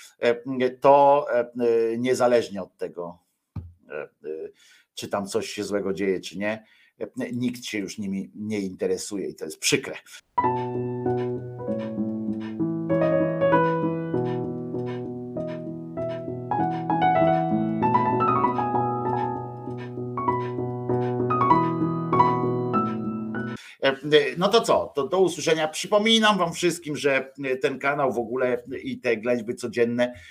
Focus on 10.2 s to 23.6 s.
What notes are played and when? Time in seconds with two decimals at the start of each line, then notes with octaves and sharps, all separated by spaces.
10.38 B5
10.44 B2 A5
10.75 B2
11.06 B2 F#5
11.37 B2
11.59 B4
11.67 A2 C#5
11.97 A2
12.28 A2
12.60 E3
12.90 E3 C#5
13.01 D#5
13.12 C#5
13.20 E3
13.41 C#5
13.52 E3 B4
13.83 E3
14.14 B2
14.44 B2
14.74 B2
15.05 B2
15.35 E3 D#5
15.66 E3
15.97 B2 E5
16.28 B2
16.51 G#5
16.58 E3 F#5
16.90 E3 G#5
17.02 F#5
17.15 E5
17.21 E3
17.27 F#5
17.51 A2
17.81 B2 A5
17.94 B5
18.06 A5
18.12 B2
18.20 E6
18.28 D#6
18.35 C#6
18.44 B2 B5
18.58 G#5
18.74 B2 G#5
19.05 B2 A5
19.13 G#5
19.21 A5
19.35 B2
19.67 B2
19.97 B2
20.17 C#6
20.27 B2 B5
20.58 B2
20.89 B2
21.19 B2
21.30 D#6
21.41 C#6
21.50 E3 B5
21.81 E3
22.12 B2 C#6
22.19 B5
22.27 C#6
22.43 B2
22.74 A2 E6
23.04 A2
23.35 B2 F#6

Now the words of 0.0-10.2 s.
e, to e, niezależnie od tego, e, czy tam coś się złego dzieje, czy nie, e, nikt się już nimi nie interesuje i to jest przykre.